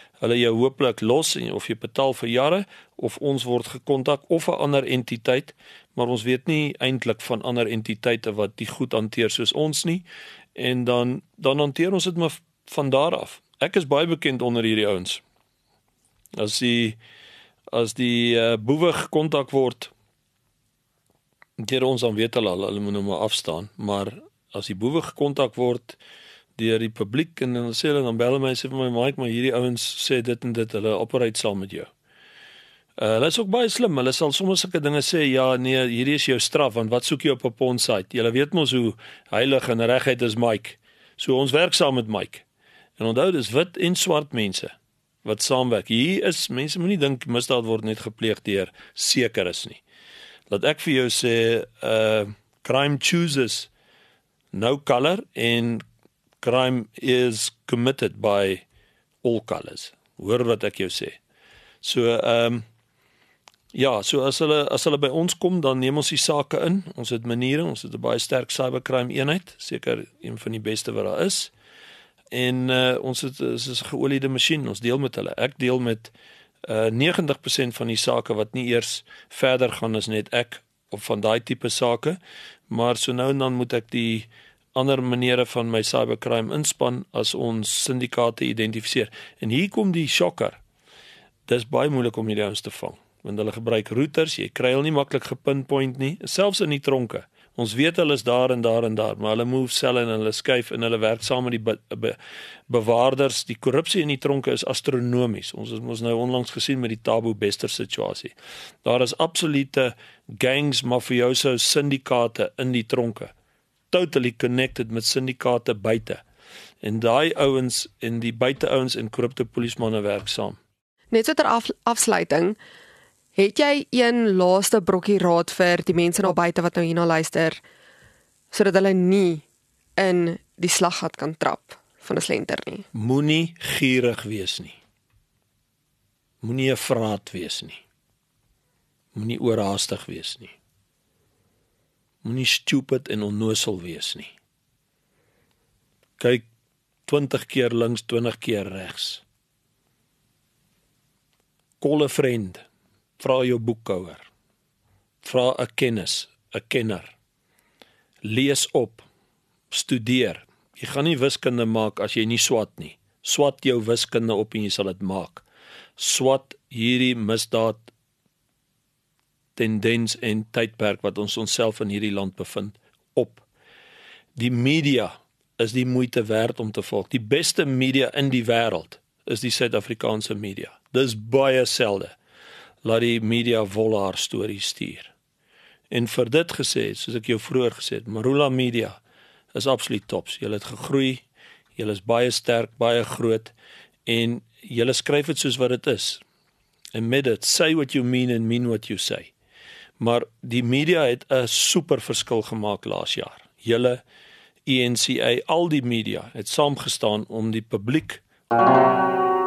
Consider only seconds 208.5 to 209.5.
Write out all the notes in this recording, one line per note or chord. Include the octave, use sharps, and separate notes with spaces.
A#2
F#3
C3
F#3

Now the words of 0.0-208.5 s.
hulle jou hooplik los en of jy betaal vir jare of ons word gekontak of 'n ander entiteit, maar ons weet nie eintlik van ander entiteite wat die goed hanteer soos ons nie en dan dan hanteer ons dit maar van daar af. Ek is baie bekend onder hierdie ouens. As die as die uh, boewe gekontak word, deur ons dan weet hulle hulle moet nou maar afstaan, maar as die boewe gekontak word, deur die publiek en dan sê hulle dan bel my sê vir my Mike maar hierdie ouens sê dit en dit hulle operate saam met jou. Uh, hulle is ook baie slim. Hulle sal soms sulke dinge sê ja nee hierdie is jou straf want wat soek jy op 'n pond site? Jy weet mos hoe heilig en regheid is Mike. So ons werk saam met Mike. En onthou dis wit en swart mense wat saamwerk. Hier is mense moenie dink misdaad word net gepleeg deur seker is nie. Laat ek vir jou sê uh crime chooses no color en crime is committed by all colors. Hoor wat ek jou sê. So ehm um, ja, so as hulle as hulle by ons kom dan neem ons die sake in. Ons het maniere, ons het 'n baie sterk cybercrime eenheid, seker een van die beste wat daar is. En uh, ons het is 'n geoliede masjien. Ons deel met hulle. Ek deel met uh, 90% van die sake wat nie eers verder gaan as net ek of van daai tipe sake, maar so nou en dan moet ek die ander maniere van my cybercrime inspan as ons syndikaate identifiseer. En hier kom die shocker. Dis baie moeilik om hierdie ouens te vang want hulle gebruik routers, jy kry hulle nie maklik gepinpoint nie, selfs in die tronke. Ons weet hulle is daar en daar en daar, maar hulle move selle en hulle skuif en hulle werk saam met die be be bewaarders. Die korrupsie in die tronke is astronomies. Ons het mos nou onlangs gesien met die Tabo Bester situasie. Daar is absolute gangs, mafioso syndikaate in die tronke totally connected met syndikaate buite. En daai ouens en die buiteouens en korrupte polismanne werk saam. Net so ter af, afsluiting, het jy een laaste brokkie raad vir die mense daar buite wat nou hierna luister sodat hulle nie in die slaggat kan trap van 'n slenter nie. Moenie gierig wees nie. Moenie 'n vraat wees nie. Moenie oorhaastig wees nie. Moenie stupid en onnosel wees nie. Kyk 20 keer links, 20 keer regs. Call 'n vriend. Vra jou boekhouer. Vra 'n kennis, 'n kenner. Lees op. Studeer. Jy gaan nie wiskunde maak as jy nie swat nie. Swat jou wiskunde op en jy sal dit maak. Swat hierdie misdaad tendens en tydperk wat ons onsself in hierdie land bevind op. Die media is die moeite werd om te volg. Die beste media in die wêreld is die Suid-Afrikaanse media. Dis baie selde laat die media volhar stories stuur. En vir dit gesê, soos ek jou vroeër gesê het, Marula Media is absoluut tops. Julle het gegroei. Julle is baie sterk, baie groot en julle skryf dit soos wat dit is. And met it, say what you mean and mean what you say maar die media het 'n super verskil gemaak laas jaar. Julle ENCA, al die media het saamgestaan om die publiek